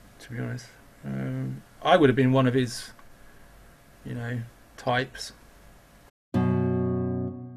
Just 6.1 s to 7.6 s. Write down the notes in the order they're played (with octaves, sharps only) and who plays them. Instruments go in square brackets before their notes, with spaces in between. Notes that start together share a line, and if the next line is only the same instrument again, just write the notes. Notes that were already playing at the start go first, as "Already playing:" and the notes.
[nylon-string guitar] F#2 B2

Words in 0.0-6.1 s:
to be honest. Um, I would have been one of his, you know, types.